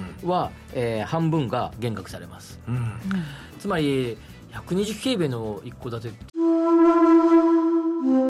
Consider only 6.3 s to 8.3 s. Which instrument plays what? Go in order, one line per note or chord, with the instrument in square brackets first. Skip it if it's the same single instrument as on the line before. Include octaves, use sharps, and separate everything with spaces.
[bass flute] E4
C4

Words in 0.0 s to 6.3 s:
は、えー半分が減額されます、つまり 120平米の一戸建てっ